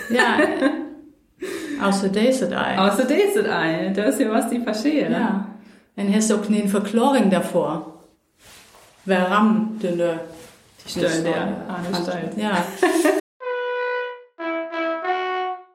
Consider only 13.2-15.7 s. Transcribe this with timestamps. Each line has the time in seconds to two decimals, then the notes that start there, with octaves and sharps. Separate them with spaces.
13.42 B4
14.39 E4
14.71 E4
15.03 F#4